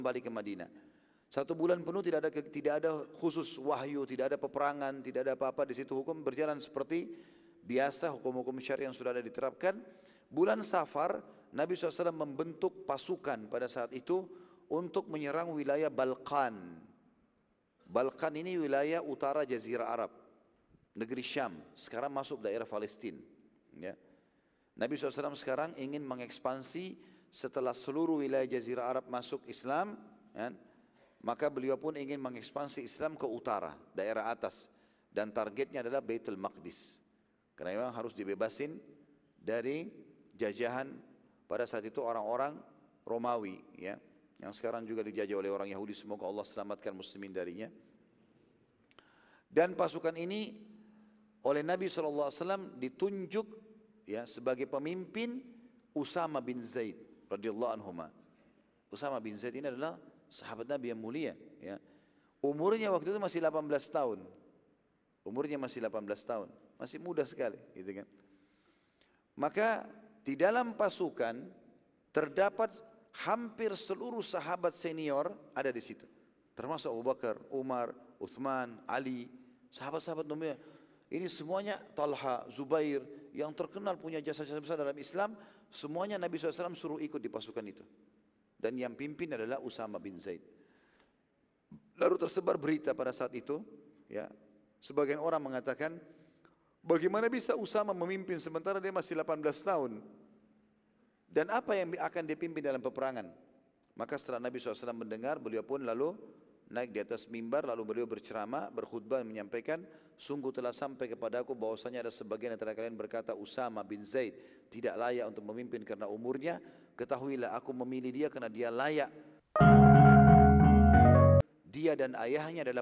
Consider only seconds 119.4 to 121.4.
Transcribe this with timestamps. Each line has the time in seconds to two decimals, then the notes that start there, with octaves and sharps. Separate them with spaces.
119.56 D#5
119.60 D#2 C#3 G#3 F5
119.72 F#5
119.82 F5
119.93 D#2 C#3 G#3 F#5
120.05 F5
120.16 F5
120.27 D#2 C#3 G#3 F#5
120.60 D#2 C#3 G#3 F#5
120.93 F#2 C#3 F3 A#3 F#5
121.05 D#5
121.15 C#5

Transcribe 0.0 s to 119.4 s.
balik ke Madinah. Satu bulan penuh tidak ada tidak ada khusus wahyu, tidak ada peperangan, tidak ada apa-apa di situ hukum berjalan seperti biasa hukum-hukum syariah yang sudah ada diterapkan. Bulan Safar Nabi SAW membentuk pasukan pada saat itu untuk menyerang wilayah Balkan. Balkan ini wilayah utara Jazirah Arab, negeri Syam. Sekarang masuk daerah Palestina. Ya. Nabi SAW sekarang ingin mengekspansi setelah seluruh wilayah Jazirah Arab masuk Islam, ya, maka beliau pun ingin mengekspansi Islam ke utara, daerah atas. Dan targetnya adalah Baitul Maqdis. Karena memang harus dibebasin dari jajahan pada saat itu orang-orang Romawi. ya yang sekarang juga dijajah oleh orang Yahudi semoga Allah selamatkan muslimin darinya dan pasukan ini oleh Nabi SAW ditunjuk ya sebagai pemimpin Usama bin Zaid radhiyallahu anhu Usama bin Zaid ini adalah sahabat Nabi yang mulia ya umurnya waktu itu masih 18 tahun umurnya masih 18 tahun masih muda sekali gitu kan maka di dalam pasukan terdapat hampir seluruh sahabat senior ada di situ. Termasuk Abu Bakar, Umar, Uthman, Ali, sahabat-sahabat mulia. Ini semuanya Talha, Zubair yang terkenal punya jasa-jasa besar dalam Islam, semuanya Nabi SAW suruh ikut di pasukan itu. Dan yang pimpin adalah Usama bin Zaid. Lalu tersebar berita pada saat itu, ya, sebagian orang mengatakan, bagaimana bisa Usama memimpin sementara dia masih 18 tahun? Dan apa yang akan dipimpin dalam peperangan? Maka setelah Nabi SAW mendengar, beliau pun lalu naik di atas mimbar, lalu beliau berceramah, berkhutbah, menyampaikan, sungguh telah sampai kepada aku bahwasanya ada sebagian antara kalian berkata, Usama bin Zaid tidak layak untuk memimpin karena umurnya, ketahuilah aku memilih dia karena dia layak.